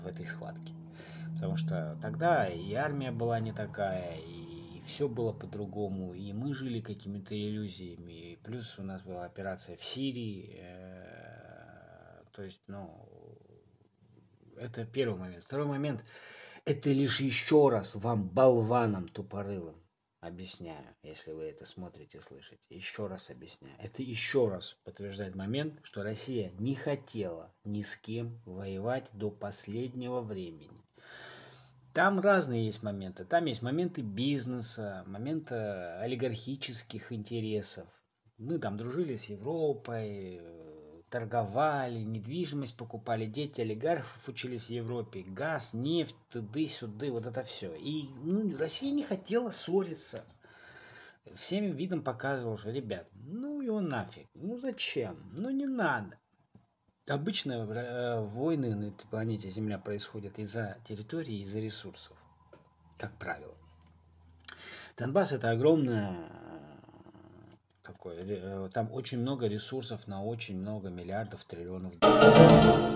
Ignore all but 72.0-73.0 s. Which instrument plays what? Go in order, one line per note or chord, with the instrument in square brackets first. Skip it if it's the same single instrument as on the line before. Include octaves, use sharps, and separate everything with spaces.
[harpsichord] D4 D#4 G#4 A4 D#5 F#5
A#2 C#3 A3 A4 F5 A#5
A#1 A#2 C#3 E3 D4 G5
D2 A4
F4 A4